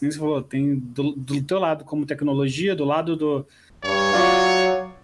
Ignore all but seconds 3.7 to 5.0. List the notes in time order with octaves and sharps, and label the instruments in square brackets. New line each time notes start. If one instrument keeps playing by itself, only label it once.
[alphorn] G2 [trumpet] C#5
[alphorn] F#3 [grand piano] F4 D5 C#6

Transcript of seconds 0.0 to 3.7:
Como você falou, tem do, do teu lado como tecnologia, do lado do,